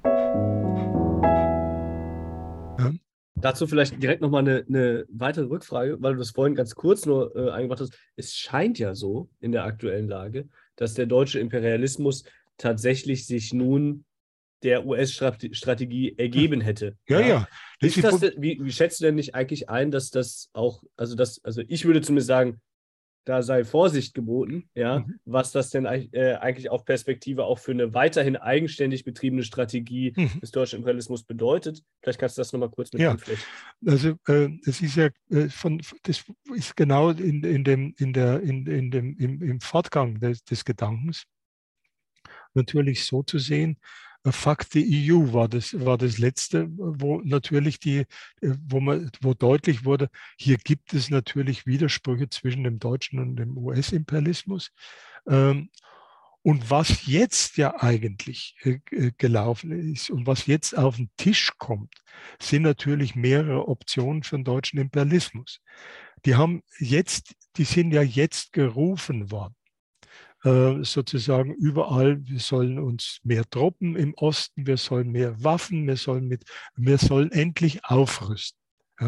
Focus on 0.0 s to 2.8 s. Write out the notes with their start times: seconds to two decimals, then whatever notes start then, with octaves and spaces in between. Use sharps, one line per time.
0.05 B3 C#5 E5
0.34 G#2
0.64 F#3
0.94 E2
1.23 B3 E5 G#5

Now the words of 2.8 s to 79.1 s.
Dazu vielleicht direkt nochmal eine, eine weitere Rückfrage, weil du das vorhin ganz kurz nur äh, eingebracht hast. Es scheint ja so in der aktuellen Lage, dass der deutsche Imperialismus tatsächlich sich nun der US-Strategie ergeben hätte. Ja, ja. ja. Das das, wie, wie, schätzt du denn nicht eigentlich ein, dass das auch, also das, also ich würde zumindest sagen, da sei Vorsicht geboten, ja, mhm. was das denn äh, eigentlich auf Perspektive auch für eine weiterhin eigenständig betriebene Strategie mhm. des deutschen Imperialismus bedeutet. Vielleicht kannst du das nochmal kurz mit ja. Also äh, das ist ja äh, von das ist genau in, in dem, in der, in, in dem, im, im Fortgang des, des Gedankens natürlich so zu sehen, Fuck the EU war das, war das letzte, wo natürlich die, wo man, wo deutlich wurde, hier gibt es natürlich Widersprüche zwischen dem deutschen und dem US-Imperialismus. Ähm, Und was jetzt ja eigentlich äh, äh, gelaufen ist und was jetzt auf den Tisch kommt, sind natürlich mehrere Optionen für den deutschen Imperialismus. Die haben jetzt, die sind ja jetzt gerufen worden äh, sozusagen überall, wir sollen uns mehr Truppen im Osten, wir sollen mehr Waffen, wir sollen mit, wir sollen endlich aufrüsten.